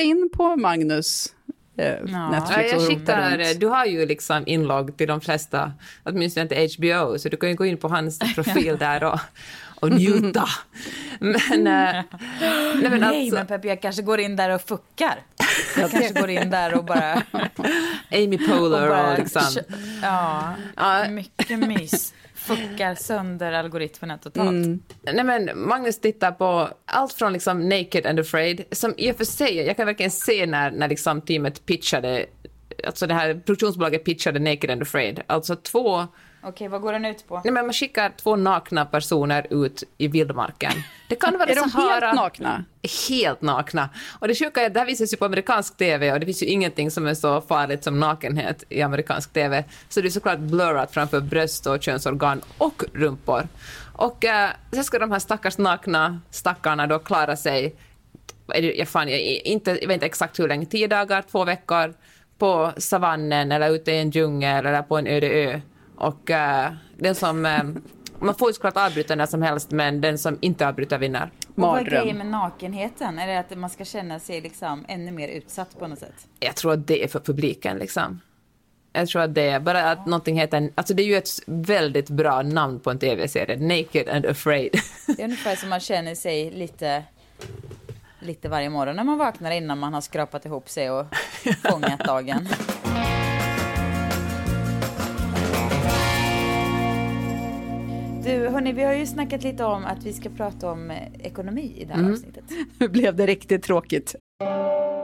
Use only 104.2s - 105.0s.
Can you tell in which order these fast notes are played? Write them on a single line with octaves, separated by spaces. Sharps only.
G3 C#4 D4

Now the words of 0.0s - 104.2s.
in på Magnus Ja, Netflix och jag rota skickar, runt. du har ju liksom inlogg till de flesta, åtminstone inte HBO, så du kan ju gå in på hans profil där och, och njuta. Men, eh, nej men Nej, alltså, men Peppe, jag kanske går in där och fuckar. Jag kanske går in där och bara... Amy Poehler och, bara liksom. Ja, Ja. mycket mys. Fuckar sönder algoritmerna totalt. Mm. Nej men Magnus tittar på allt från liksom Naked and Afraid, som i och för sig, jag kan verkligen se när, när liksom teamet pitchade, alltså det här produktionsbolaget pitchade Naked and Afraid, alltså två Okej, vad går den ut på? Nej, men man skickar två nakna personer ut i vildmarken. Det kan vara Är de Sahara. helt nakna? Helt nakna. Och det sjuka är att det här visas ju på amerikansk TV och det finns ju ingenting som är så farligt som nakenhet i amerikansk TV. Så det är såklart blurrat framför bröst och könsorgan och rumpor. Och eh, sen ska de här stackars nakna stackarna då klara sig, jag, fan, jag, inte, jag vet inte exakt hur länge, tio dagar, två veckor, på savannen eller ute i en djungel eller på en öde ö. Och eh, den som... Eh, man får ju såklart avbryta när som helst, men den som inte avbryter vinner. Och vad är Mardröm. grejen med nakenheten? Är det att man ska känna sig liksom ännu mer utsatt på något sätt? Jag tror att det är för publiken liksom. Jag tror att det är bara att någonting heter... Alltså det är ju ett väldigt bra namn på en tv-serie. Naked and afraid. Det är ungefär som man känner sig lite, lite varje morgon när man vaknar innan man har skrapat ihop sig och fångat dagen. Du, hörni, vi har ju snackat lite om att vi ska prata om eh, ekonomi i det här avsnittet. Nu blev det riktigt tråkigt.